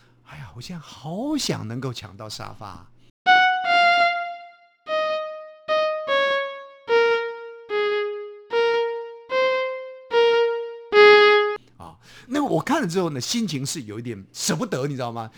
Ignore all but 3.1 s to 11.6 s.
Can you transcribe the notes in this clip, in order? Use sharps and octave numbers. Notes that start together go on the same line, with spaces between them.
F#5
F5
D#5
D#5
C#5
A#4
G#4
A#4
C5
A#4
G#4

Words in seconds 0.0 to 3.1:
哎呀，我现在好想能够抢到沙发